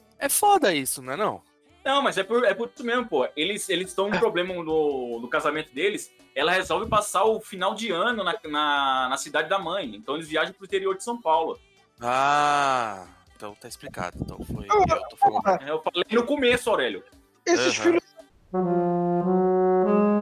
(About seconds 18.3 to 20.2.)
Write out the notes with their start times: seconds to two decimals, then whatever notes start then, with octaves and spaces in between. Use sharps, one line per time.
18.54 F#3
18.62 F3
19.23 F#3
19.84 G#3